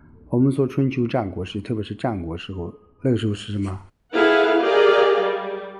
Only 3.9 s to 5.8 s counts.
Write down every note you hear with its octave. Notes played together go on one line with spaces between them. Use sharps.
E4 G#4 A4 B4 F5 F#5
G4 G#4 A#4 D5 D#5 F5
G3